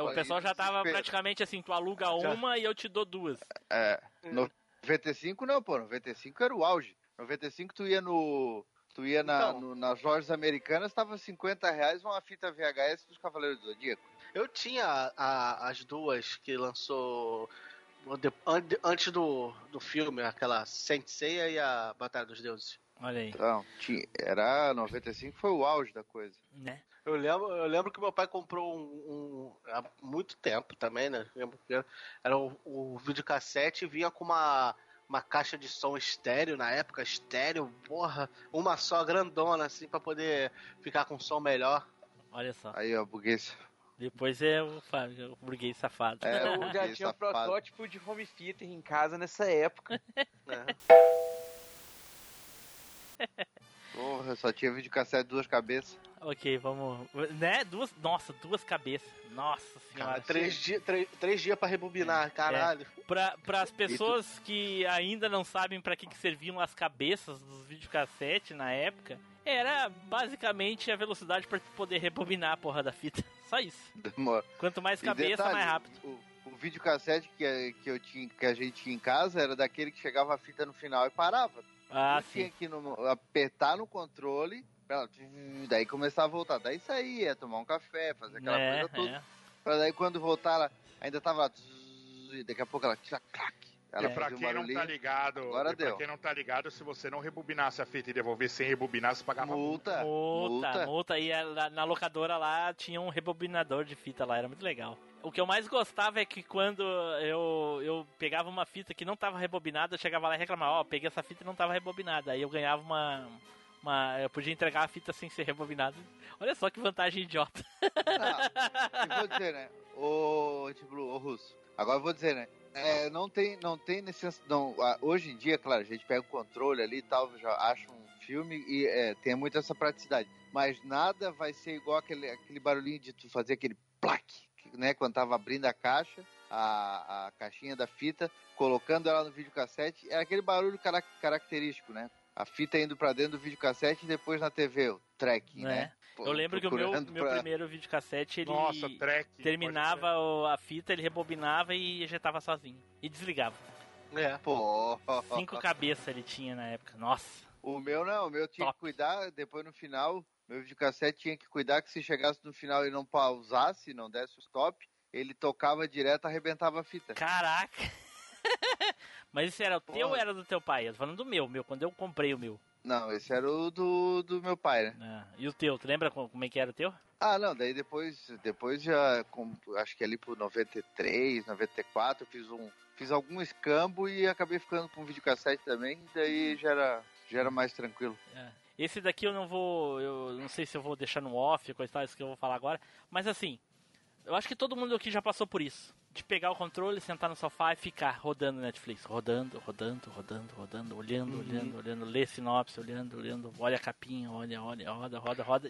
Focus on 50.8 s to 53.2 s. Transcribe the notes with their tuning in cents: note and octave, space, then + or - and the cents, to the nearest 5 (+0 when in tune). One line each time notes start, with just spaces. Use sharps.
B4 +0 E5 +0 G5 +0